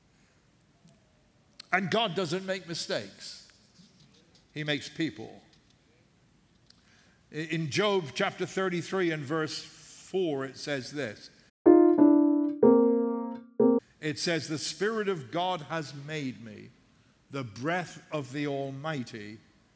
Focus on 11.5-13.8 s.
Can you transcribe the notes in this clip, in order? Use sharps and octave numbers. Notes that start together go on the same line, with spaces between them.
D#4 F4
D4 E4
A#3 C4
A#3 C4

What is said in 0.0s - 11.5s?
And God doesn't make mistakes, He makes people. In Job chapter 33 and verse 4, it says this